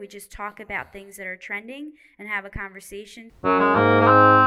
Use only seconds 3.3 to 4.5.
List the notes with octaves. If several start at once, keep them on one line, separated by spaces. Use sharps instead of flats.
F#2 F#3
G#3
G#2 A#3
A#3
C4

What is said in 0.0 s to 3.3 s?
We just talk about things that are trending and have a conversation.